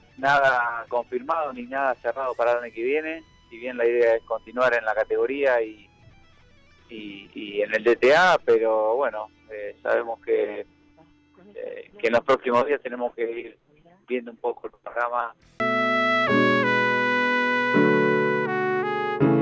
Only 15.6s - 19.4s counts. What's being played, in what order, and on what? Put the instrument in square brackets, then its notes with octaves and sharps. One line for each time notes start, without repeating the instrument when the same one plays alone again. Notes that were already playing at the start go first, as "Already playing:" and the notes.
Already playing: [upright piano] B2 A3 [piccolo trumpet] E5
[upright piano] B2 G#3 D4 [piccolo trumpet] C#5
[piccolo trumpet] B4
[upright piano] D3 F#3 A3
[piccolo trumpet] F#4
G#4
[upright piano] C#3 E3 A3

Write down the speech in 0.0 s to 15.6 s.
nada confirmado ni nada cerrado para el año que viene, si bien la idea es continuar en la categoría y, y, en el DTA, pero bueno, eh, sabemos que, eh, que en los próximos días tenemos que ir viendo un poco el programa